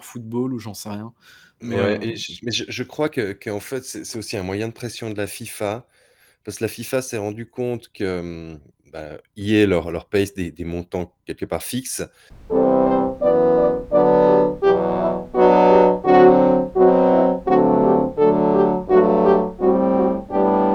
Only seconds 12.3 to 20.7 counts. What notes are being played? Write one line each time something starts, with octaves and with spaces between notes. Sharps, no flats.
E2 C3 G3 C4 A4
C5
F#2 E3 B3 D5
D5
D3 F#3 B3 D4 D5
G4
E2 B2 F#3 G4
E4
B2 F#3 B3 D4 F#4
G4
D3 F#3 C4 F#4
B2 F#3 C4 F#4
E4
G2 D3 F#3 A3 C4 F#4
G4
D3 F#3 A3 A4
G4
G2 F#3 A3 F#4
G4
A2 G3 C4 F#4
F#4
A2 G3 B3 D4 G4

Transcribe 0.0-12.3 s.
Football ou j'en sais rien. Mais, Ouais et je mais je je crois que qu'en fait, c'est aussi un moyen de pression de la FIFA, parce que la FIFA s'est rendu compte que, mmh, bah, EA leur leur paye des des montants quelque part fixes,